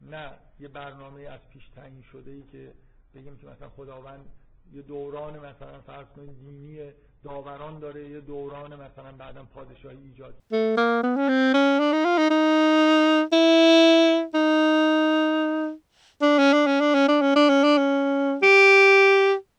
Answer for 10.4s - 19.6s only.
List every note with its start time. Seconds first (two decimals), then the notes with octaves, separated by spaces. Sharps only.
10.52 A3
10.77 A#3
11.03 B3
11.16 C#4
11.28 C4
11.54 C#4
11.80 D4
11.92 D#4
12.05 F4
12.18 D#4
12.30 D#4
13.33 E4
14.34 D#4
16.22 D4
16.39 C#4
16.53 D4
16.67 C#4
16.80 D4
16.94 C#4
17.08 D4
17.22 C#4
17.36 D4
17.49 C#4
17.64 D4
17.78 C#4
18.42 G4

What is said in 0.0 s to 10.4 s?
نه یه برنامه از پیش تعیین شده ای که بگیم که مثلا خداوند یه دوران مثلا فرض کنید دینی داوران داره یه دوران مثلا بعدا پادشاهی ایجاد